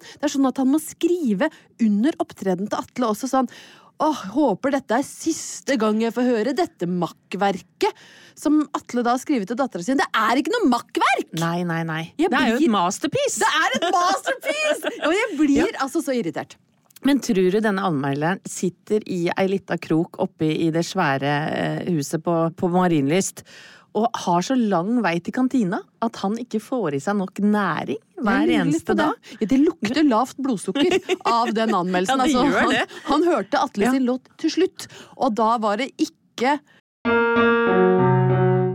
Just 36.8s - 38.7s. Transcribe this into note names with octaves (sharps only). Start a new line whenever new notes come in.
A#3
A#3
F#3
C3
F#3